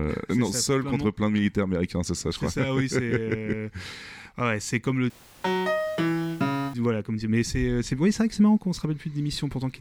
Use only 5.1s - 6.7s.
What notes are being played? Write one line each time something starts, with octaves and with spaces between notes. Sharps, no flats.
F#3
D#5
E3
C#3